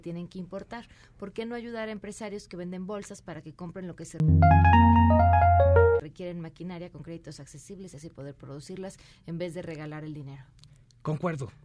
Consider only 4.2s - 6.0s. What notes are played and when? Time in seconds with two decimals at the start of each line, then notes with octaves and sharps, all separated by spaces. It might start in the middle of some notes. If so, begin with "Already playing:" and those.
Already playing: D#3
4.28 F2
4.42 F5
4.50 F2 G#5
4.65 G#5
4.73 A#3 A#5
4.96 F2 A#5
5.10 D#5
5.19 F2 F5
5.33 G#5
5.42 F2 F5
5.60 C#5
5.65 F2
5.76 A#4